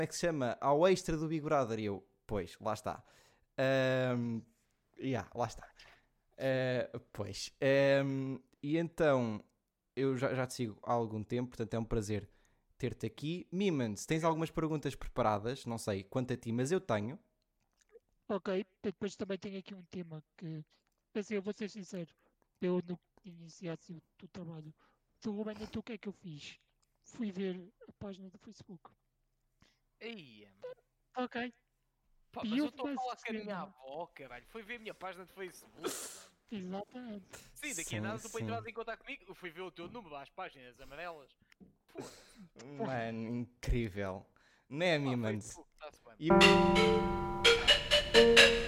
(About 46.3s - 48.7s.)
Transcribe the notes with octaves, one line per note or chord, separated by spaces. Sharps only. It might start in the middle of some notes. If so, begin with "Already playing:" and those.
Already playing: F3 G3
G4
A4
A#4
D5
D5
A#3 D5
C#5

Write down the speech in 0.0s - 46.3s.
é que se chama? Ao extra do Big Brother. E eu, pois, lá está. Ahm, yeah, lá está. Eh, pois. Ahm, e então, eu já, já te sigo há algum tempo, portanto é um prazer ter-te aqui. Mimans, tens algumas perguntas preparadas? Não sei quanto a ti, mas eu tenho. Ok, depois também tenho aqui um tema que, assim, eu vou ser sincero, eu no iniciasse o, o trabalho do Ruben, então o que é que eu fiz? Fui ver a página do Facebook. Ei, mano. Ok, Pá, E mas eu eu estou a falar com a minha avó, caralho. Foi ver a minha página de Facebook. exatamente. Sim, daqui a nada tu entrar em contato comigo. Eu fui ver o teu número às páginas amarelas. Pô, Mano, incrível. Não é, Mimans? E